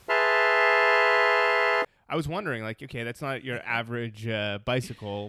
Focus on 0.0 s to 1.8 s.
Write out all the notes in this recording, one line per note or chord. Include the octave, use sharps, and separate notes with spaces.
G#4 B4 E5 A5 C6 F6